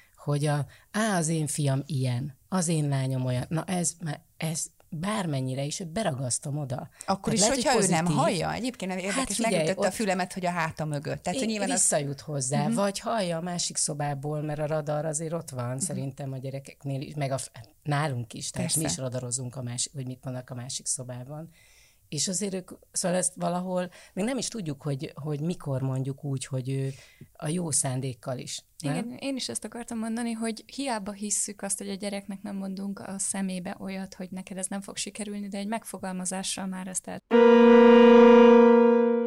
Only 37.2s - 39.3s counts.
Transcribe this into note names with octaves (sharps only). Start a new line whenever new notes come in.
A#3 B4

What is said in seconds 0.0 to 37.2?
Hogy a, á, az én fiam ilyen, az én lányom olyan, na ez, ez, bármennyire is beragasztom oda. Akkor Tehát is, lehet, hogyha hogy ő nem hallja. Egyébként nem érdekes, hát figyelj, megütötte a fülemet, hogy a háta mögött. Tehát, hogy nyilván visszajut az... hozzá, uh-huh. vagy hallja a másik szobából, mert a radar azért ott van, uh-huh. szerintem a gyerekeknél is, meg a, nálunk is, tehát Persze. mi is radarozunk, a másik, hogy mit mondanak a másik szobában. És azért ők, szóval ezt valahol, még nem is tudjuk, hogy, hogy mikor mondjuk úgy, hogy ő a jó szándékkal is. Nem? Igen, én is ezt akartam mondani, hogy hiába hisszük azt, hogy a gyereknek nem mondunk a szemébe olyat, hogy neked ez nem fog sikerülni, de egy megfogalmazással már ezt el